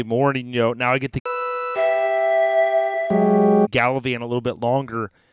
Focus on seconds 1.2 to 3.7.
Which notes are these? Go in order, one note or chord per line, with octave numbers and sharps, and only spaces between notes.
B4 E6
G4 E5
F#3 G#3 G4